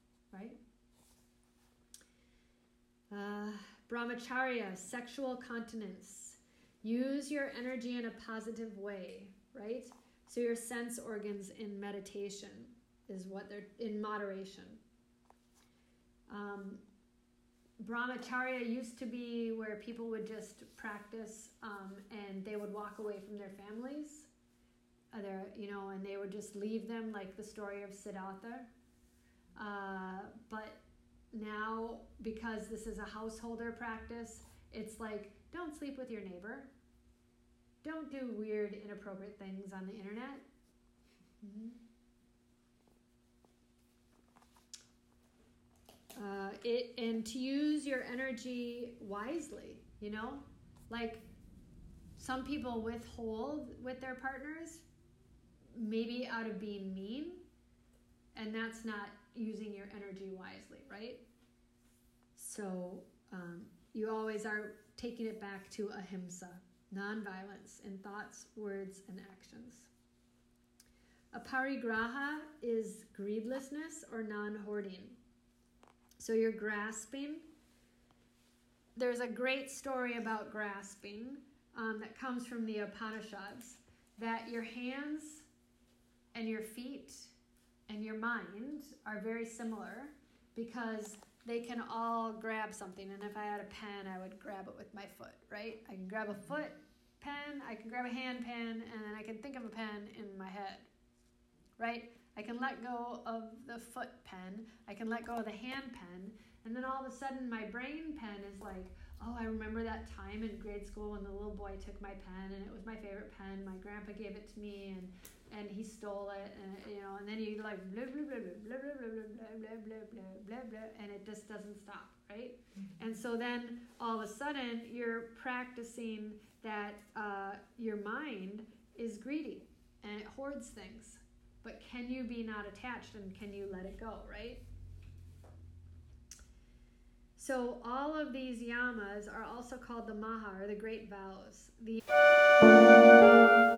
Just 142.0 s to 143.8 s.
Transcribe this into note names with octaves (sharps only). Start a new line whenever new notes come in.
D5 F#5
A3 A#3 C#4 F4
G#4 F5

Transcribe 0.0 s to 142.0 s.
right? Uh, brahmacharya, sexual continence. Use your energy in a positive way, right? So your sense organs in meditation is what they're in moderation. Um, brahmacharya used to be where people would just practice um, and they would walk away from their families. Uh, their, you know, and they would just leave them like the story of Siddhartha. Uh, but now, because this is a householder practice, it's like don't sleep with your neighbor. Don't do weird, inappropriate things on the internet. Mm-hmm. Uh, it and to use your energy wisely you know like some people withhold with their partners maybe out of being mean and that's not using your energy wisely right so um, you always are taking it back to ahimsa nonviolence in thoughts words and actions aparigraha is greedlessness or non-hoarding so you're grasping. There's a great story about grasping um, that comes from the Upanishads that your hands and your feet and your mind are very similar because they can all grab something. And if I had a pen, I would grab it with my foot, right? I can grab a foot pen, I can grab a hand pen, and then I can think of a pen in my head, right? I can let go of the foot pen. I can let go of the hand pen. And then all of a sudden, my brain pen is like, oh, I remember that time in grade school when the little boy took my pen and it was my favorite pen. My grandpa gave it to me and, and he stole it. And, you know, and then you like blah, blah, blah, blah, blah, blah, blah, blah, blah, blah, blah, blah, and it just doesn't stop, right? Mm-hmm. And so then all of a sudden, you're practicing that uh, your mind is greedy and it hoards things but can you be not attached and can you let it go, right? So, all of these yamas are also called the maha, or the great vows. The